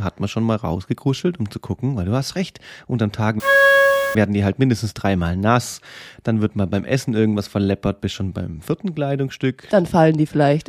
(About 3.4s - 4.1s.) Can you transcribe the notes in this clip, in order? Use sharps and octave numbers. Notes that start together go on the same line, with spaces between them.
C#5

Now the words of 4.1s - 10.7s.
werden die halt mindestens dreimal nass. Dann wird mal beim Essen irgendwas verleppert, bis schon beim vierten Kleidungsstück. Dann fallen die vielleicht